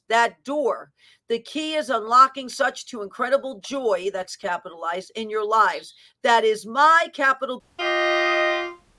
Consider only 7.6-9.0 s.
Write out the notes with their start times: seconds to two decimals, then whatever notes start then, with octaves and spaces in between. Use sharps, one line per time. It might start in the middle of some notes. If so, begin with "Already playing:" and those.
7.79 F4 G4 D#5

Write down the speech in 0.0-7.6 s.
That door. The key is unlocking such to incredible joy, that's capitalized, in your lives. That is my capital